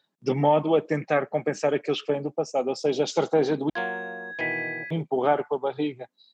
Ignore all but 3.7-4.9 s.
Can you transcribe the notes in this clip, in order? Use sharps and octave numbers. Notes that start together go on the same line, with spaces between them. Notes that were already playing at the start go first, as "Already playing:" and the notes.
F#3 A#3 F4 G#6
B2 D#3 E3 B6 D#7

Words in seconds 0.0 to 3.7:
de modo a tentar compensar aqueles que vêm do passado, ou seja, a estratégia do